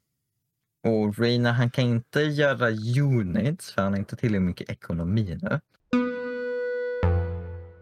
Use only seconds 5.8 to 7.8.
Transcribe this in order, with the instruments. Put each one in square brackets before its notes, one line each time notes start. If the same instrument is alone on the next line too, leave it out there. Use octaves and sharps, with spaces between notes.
[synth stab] B3 [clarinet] B4
[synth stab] F2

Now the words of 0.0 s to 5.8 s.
och Reina han kan inte göra units för han har inte tillräckligt mycket ekonomi nu.